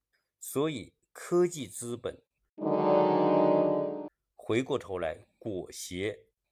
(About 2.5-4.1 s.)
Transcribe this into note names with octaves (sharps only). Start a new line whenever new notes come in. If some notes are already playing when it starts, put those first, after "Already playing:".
D3 D#3 F#3 G#3 D4 D#4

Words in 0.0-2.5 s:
所以科技资本